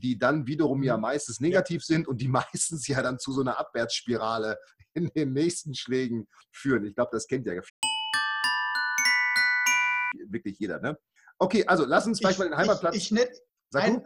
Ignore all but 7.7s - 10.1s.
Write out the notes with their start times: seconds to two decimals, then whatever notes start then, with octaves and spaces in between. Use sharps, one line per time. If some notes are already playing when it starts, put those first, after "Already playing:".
7.83 A5 F#7
8.14 D6 G6 A6
8.44 B5 A6
8.75 F#6
8.98 C#7
9.05 B5 B6
9.36 F#6 B6
9.66 B5 D7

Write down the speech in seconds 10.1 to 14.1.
wirklich jeder. Ne? Okay, also lass uns vielleicht mal den Heimatplatz. Ich, ich, ein,